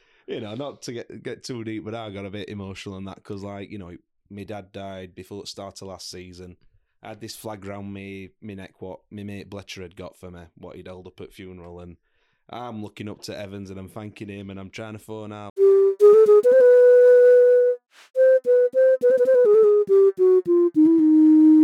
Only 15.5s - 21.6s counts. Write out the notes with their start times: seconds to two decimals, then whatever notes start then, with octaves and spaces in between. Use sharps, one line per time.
15.58 G4
16.01 G#4
16.14 A4
16.27 G#4
16.44 B4
16.53 C5
16.61 B4
18.17 C5
18.46 B4
18.74 C5
19.02 B4
19.11 C5
19.19 B4
19.26 C5
19.35 B4
19.46 G#4
19.55 A4
19.64 G#4
19.89 G4
20.19 F#4
20.47 F4
20.76 D#4
20.86 E4
20.99 D#4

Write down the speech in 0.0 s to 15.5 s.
you know, not to get get too deep, but I got a bit emotional on that because, like, you know, my dad died before the start of last season. I had this flag round me, me neck, what my mate Bletcher had got for me, what he'd held up at funeral, and I'm looking up to Evans and I'm thanking him, and I'm trying to phone our